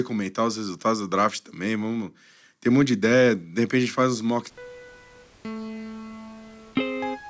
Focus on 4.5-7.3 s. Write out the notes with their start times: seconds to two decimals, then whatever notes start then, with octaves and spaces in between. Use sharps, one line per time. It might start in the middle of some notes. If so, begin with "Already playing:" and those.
4.57 B4
5.45 A3
6.77 C4 G#4 C5
7.02 G#5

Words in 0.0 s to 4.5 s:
comentar os resultados do draft também. Vamos ter um monte de ideia. De repente a gente faz os mock